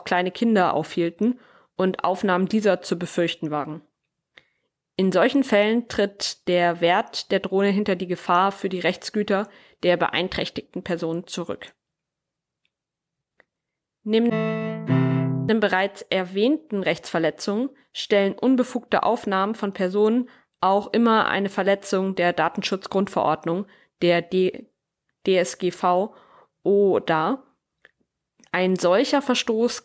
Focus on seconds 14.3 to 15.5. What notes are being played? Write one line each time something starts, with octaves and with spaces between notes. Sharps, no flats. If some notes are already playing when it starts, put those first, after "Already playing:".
Already playing: E3 A3
C3 E3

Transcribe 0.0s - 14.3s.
kleine Kinder aufhielten und Aufnahmen dieser zu befürchten waren. In solchen Fällen tritt der Wert der Drohne hinter die Gefahr für die Rechtsgüter der beeinträchtigten Person zurück. Neben